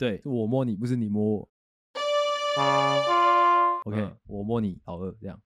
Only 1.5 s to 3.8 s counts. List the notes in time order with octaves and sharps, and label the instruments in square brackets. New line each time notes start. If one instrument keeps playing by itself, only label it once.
[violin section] D5
[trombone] C#3
F4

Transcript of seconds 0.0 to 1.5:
对，我摸你，不是你摸我。